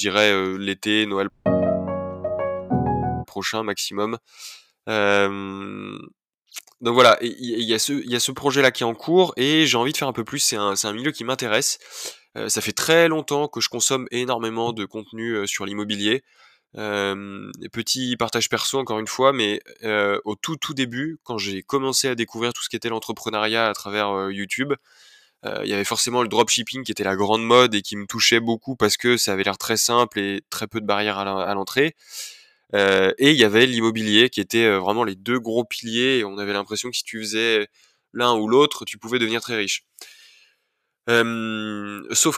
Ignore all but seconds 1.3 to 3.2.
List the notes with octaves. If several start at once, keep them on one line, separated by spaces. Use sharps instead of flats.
F#2 D#3 A#3 C#4 D#5
D#5
E5
C#5
D#5
C#5
E1 E2 C#3 F#3 B3 F#5
G#5
F#5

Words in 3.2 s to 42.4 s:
prochain maximum. Euh, donc voilà, il y, a ce, projet-là qui est en cours et j'ai envie de faire un peu plus. C'est un, milieu qui m'intéresse. ça fait très longtemps que je consomme énormément de contenu sur l'immobilier. petit partage perso encore une fois, mais au tout tout début, quand j'ai commencé à découvrir tout ce qui était l'entrepreneuriat à travers YouTube, il y avait forcément le dropshipping qui était la grande mode et qui me touchait beaucoup parce que ça avait l'air très simple et très peu de barrières à l'entrée. Et il y avait l'immobilier qui était vraiment les deux gros piliers. On avait l'impression que si tu faisais l'un ou l'autre, tu pouvais devenir très riche. Sauf